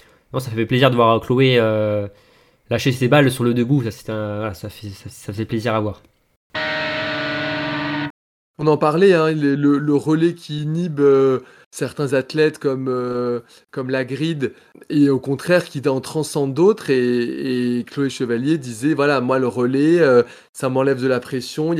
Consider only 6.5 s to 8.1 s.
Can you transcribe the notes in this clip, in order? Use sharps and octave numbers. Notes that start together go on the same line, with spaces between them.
D3 D#4